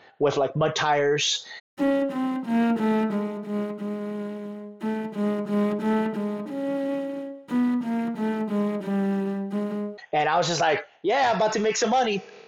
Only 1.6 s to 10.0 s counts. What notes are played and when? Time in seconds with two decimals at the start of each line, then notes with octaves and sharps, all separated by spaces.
1.79 C#4
2.13 C4
2.47 A#3
2.80 A3
3.13 G#3
3.46 G#3
3.81 G#3
4.82 A3
5.16 G#3
5.49 G#3
5.82 A3
6.16 G#3
6.49 C#4
7.50 B3
7.84 A#3
8.17 A3
8.51 G#3
8.84 G3
9.52 G#3